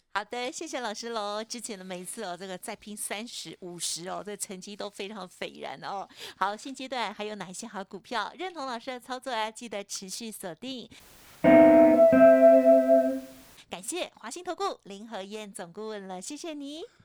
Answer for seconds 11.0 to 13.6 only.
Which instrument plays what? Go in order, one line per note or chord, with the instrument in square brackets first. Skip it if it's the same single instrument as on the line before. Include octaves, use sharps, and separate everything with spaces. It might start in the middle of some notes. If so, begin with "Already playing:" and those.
[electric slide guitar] B3 C4 D#4 [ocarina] E5
[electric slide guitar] C4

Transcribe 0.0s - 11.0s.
好的，谢谢老师喽。之前的每一次哦，这个再拼三十五十哦，这成绩都非常斐然哦。好，现阶段还有哪一些好股票？认同老师的操作啊，记得持续锁定。